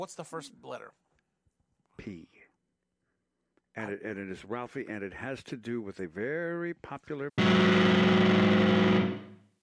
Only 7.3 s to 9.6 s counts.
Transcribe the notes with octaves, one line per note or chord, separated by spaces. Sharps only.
G#2 F#3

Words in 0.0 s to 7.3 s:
What's the first letter? P. And it, and it is Ralphie, and it has to do with a very popular